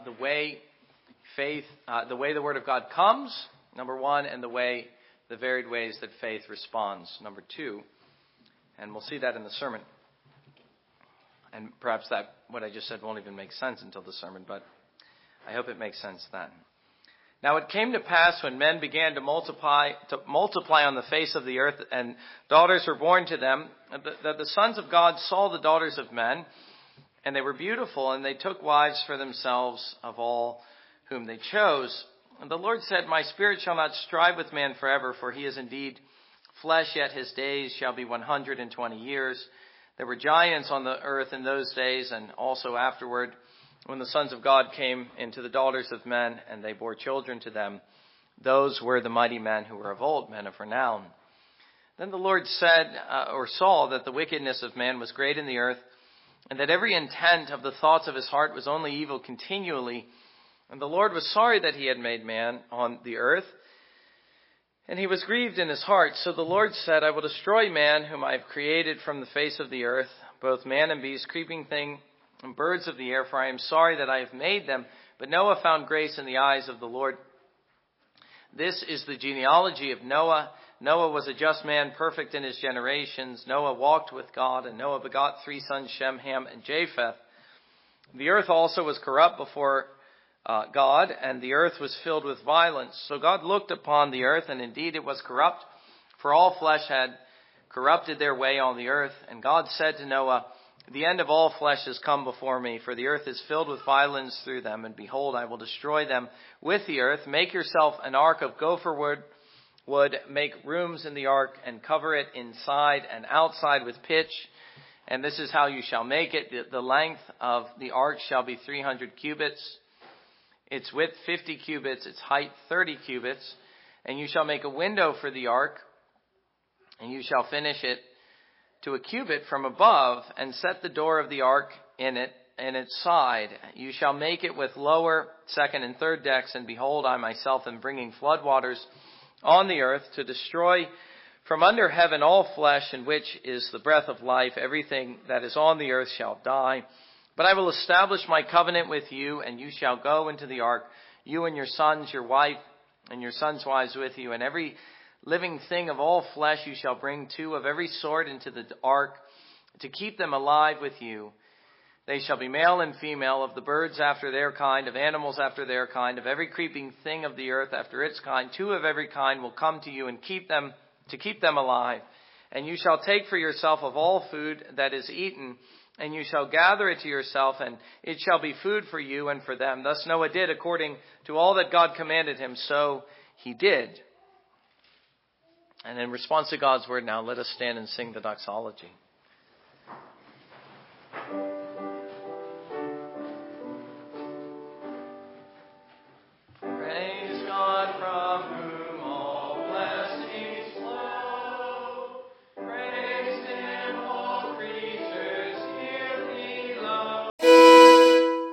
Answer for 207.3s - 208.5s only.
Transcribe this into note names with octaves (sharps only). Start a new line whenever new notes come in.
E4 B4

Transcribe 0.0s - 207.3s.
the way faith, uh, the way the Word of God comes, number one, and the way the varied ways that faith responds. Number two, and we'll see that in the sermon. And perhaps that, what I just said won't even make sense until the sermon, but I hope it makes sense then. Now it came to pass when men began to multiply, to multiply on the face of the earth and daughters were born to them, that the sons of God saw the daughters of men, and they were beautiful, and they took wives for themselves of all whom they chose. And the Lord said, My spirit shall not strive with man forever, for he is indeed flesh, yet his days shall be 120 years. There were giants on the earth in those days, and also afterward, when the sons of God came into the daughters of men, and they bore children to them. Those were the mighty men who were of old, men of renown. Then the Lord said, uh, or saw that the wickedness of man was great in the earth, and that every intent of the thoughts of his heart was only evil continually. And the Lord was sorry that he had made man on the earth, and he was grieved in his heart. So the Lord said, I will destroy man whom I have created from the face of the earth, both man and beast, creeping thing, and birds of the air, for I am sorry that I have made them. But Noah found grace in the eyes of the Lord. This is the genealogy of Noah. Noah was a just man, perfect in his generations. Noah walked with God, and Noah begot three sons, Shem, Ham, and Japheth. The earth also was corrupt before uh, God, and the earth was filled with violence. So God looked upon the earth, and indeed it was corrupt, for all flesh had corrupted their way on the earth. And God said to Noah, the end of all flesh has come before me, for the earth is filled with violence through them, and behold, I will destroy them with the earth. Make yourself an ark of gopher wood, wood, make rooms in the ark, and cover it inside and outside with pitch. And this is how you shall make it. The length of the ark shall be 300 cubits, its width 50 cubits, its height 30 cubits. And you shall make a window for the ark, and you shall finish it to a cubit from above and set the door of the ark in it in its side. You shall make it with lower, second, and third decks, and behold, I myself am bringing floodwaters on the earth to destroy from under heaven all flesh in which is the breath of life. Everything that is on the earth shall die. But I will establish my covenant with you, and you shall go into the ark, you and your sons, your wife, and your sons' wives with you, and every living thing of all flesh you shall bring two of every sort into the ark to keep them alive with you. They shall be male and female of the birds after their kind, of animals after their kind, of every creeping thing of the earth after its kind. Two of every kind will come to you and keep them, to keep them alive. And you shall take for yourself of all food that is eaten, and you shall gather it to yourself, and it shall be food for you and for them. Thus Noah did according to all that God commanded him, so he did. And in response to God's word now, let us stand and sing the doxology.